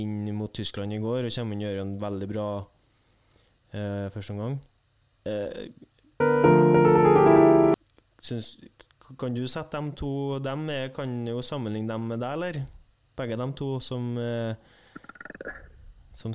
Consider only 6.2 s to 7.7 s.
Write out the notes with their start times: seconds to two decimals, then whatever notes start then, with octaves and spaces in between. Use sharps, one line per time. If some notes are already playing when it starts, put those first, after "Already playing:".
Already playing: D3 B3 A#4 B4
6.44 D3 F3 A3 A#4
6.74 A#4
6.85 A4
6.95 A4
7.05 G#4
7.16 G4
7.26 E4
7.36 E4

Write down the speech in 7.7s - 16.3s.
syns, kan du sette dem to Dem er, kan jo sammenligne dem med deg, eller? Begge dem to som eh, Som